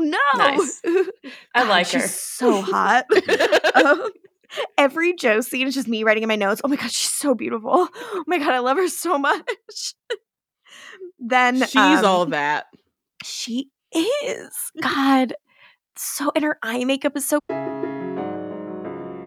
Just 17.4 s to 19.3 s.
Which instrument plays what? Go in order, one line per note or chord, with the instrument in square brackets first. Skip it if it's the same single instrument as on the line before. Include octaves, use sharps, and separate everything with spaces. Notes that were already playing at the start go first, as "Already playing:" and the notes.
[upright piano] C#3 E5 G#5
C#3
C#3
F#3
G#2 D5 F#5
G#2
G#2
F#3
C#2
F#3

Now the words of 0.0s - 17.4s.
no. Nice. I God, like she's her. so hot. Um, every Jo scene is just me writing in my notes. Oh my god, she's so beautiful. Oh my god, I love her so much. then She's um, all that. she is. God, so and her eye makeup is so